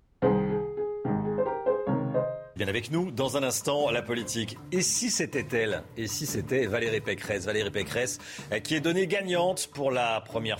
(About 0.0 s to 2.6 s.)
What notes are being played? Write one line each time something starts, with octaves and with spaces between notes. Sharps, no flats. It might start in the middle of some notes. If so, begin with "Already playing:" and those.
C2 C3 D#3 G#4 C5
G#4
G#4
G#1 G#2 D#3 G4
G#4
C5
G4 A#4
G#4 C5
C#2 C3 D#3 A#4 C#5
C5 D#5